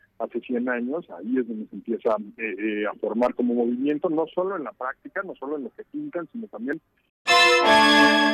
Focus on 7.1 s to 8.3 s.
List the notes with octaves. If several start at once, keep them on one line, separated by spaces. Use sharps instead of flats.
F4 B4 C6 E6 A6
A3 D4 A5 G#6